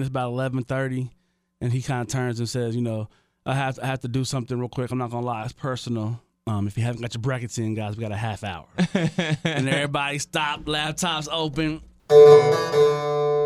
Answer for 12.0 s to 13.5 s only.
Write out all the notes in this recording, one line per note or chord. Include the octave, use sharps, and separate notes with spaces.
D3
D3
B2
E3
D3